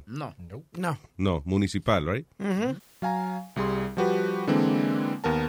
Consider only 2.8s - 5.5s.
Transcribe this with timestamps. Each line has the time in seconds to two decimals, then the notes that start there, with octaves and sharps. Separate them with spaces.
3.02 F#3 F5 G#5 A#5
3.56 C2 G3 G#4 C6
3.97 F3 G3 F#4 G4 B4
4.47 D3 E3 G#3 A#3 C4 D4
5.24 D#2 B3 A#4 A5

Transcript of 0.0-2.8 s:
No. No. No, municipal, right? Ujú.